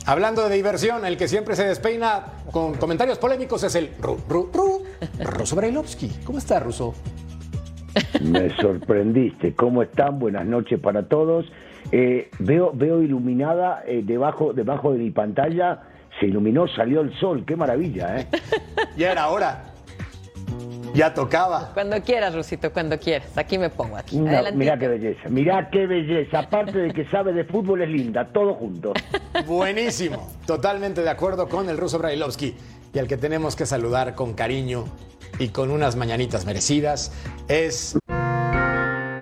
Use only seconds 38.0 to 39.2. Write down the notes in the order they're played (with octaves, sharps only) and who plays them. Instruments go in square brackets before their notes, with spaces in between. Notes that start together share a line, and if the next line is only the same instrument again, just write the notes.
[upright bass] C3 D#3 [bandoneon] A#3 F4 [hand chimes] B4
[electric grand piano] C3 C#7 [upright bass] C#4 [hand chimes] F6 A#6
[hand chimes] A#4 A6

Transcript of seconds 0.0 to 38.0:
Hablando de diversión, el que siempre se despeina con comentarios polémicos es el Ru, Ru, Ru, Ruso Brailovsky. ¿Cómo está, Ruso? Me sorprendiste. ¿Cómo están? Buenas noches para todos. Eh, veo, veo iluminada eh, debajo, debajo de mi pantalla. Se iluminó, salió el sol. Qué maravilla, ¿eh? Ya era hora. Ya tocaba. Cuando quieras, Rusito, cuando quieras. Aquí me pongo, aquí. Adelantito. mirá qué belleza. Mirá qué belleza. Aparte de que sabe de fútbol, es linda. Todo junto. Buenísimo. Totalmente de acuerdo con el ruso Brailovsky. Y al que tenemos que saludar con cariño y con unas mañanitas merecidas es